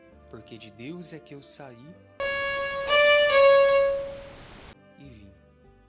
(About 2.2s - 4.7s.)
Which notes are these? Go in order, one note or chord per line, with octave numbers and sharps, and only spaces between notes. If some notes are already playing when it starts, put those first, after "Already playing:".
Already playing: C#5
D5
C#5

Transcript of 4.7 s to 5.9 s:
e vim.